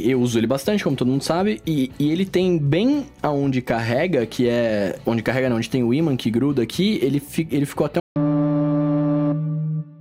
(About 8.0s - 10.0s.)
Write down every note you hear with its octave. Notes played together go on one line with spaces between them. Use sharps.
D#3 D4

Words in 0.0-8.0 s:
Eu uso ele bastante, como todo mundo sabe, e, e ele tem bem aonde carrega, que é. Onde carrega não, onde tem o imã que gruda aqui, ele, fi- ele ficou até